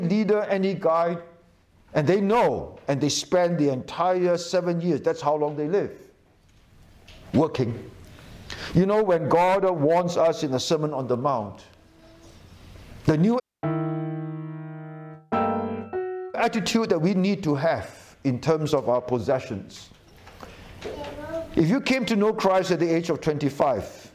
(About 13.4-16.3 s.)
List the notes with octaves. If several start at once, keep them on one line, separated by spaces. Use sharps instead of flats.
D#3 E4
G2 A3 A#3 D#5 G5 E6
F#4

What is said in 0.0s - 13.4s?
leader, any guide, and they know, and they spend the entire seven years. That's how long they live. Working. You know, when God warns us in the Sermon on the Mount, the new